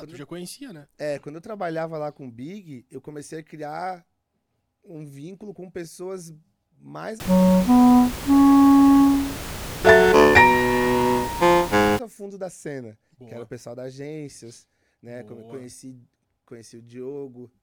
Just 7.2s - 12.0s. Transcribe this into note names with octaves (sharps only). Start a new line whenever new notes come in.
F#3
B3
C#4
F#3 A4 E5 A6
D2
B2 A#5 A#6 D7
F3
G#2